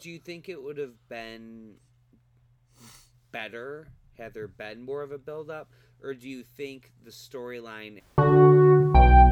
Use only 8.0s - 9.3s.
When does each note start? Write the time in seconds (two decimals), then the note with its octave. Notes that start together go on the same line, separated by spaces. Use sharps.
8.18 D3 F#4
8.94 B1 G5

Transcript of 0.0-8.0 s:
do you think it would have been better had there been more of a build up or do you think the storyline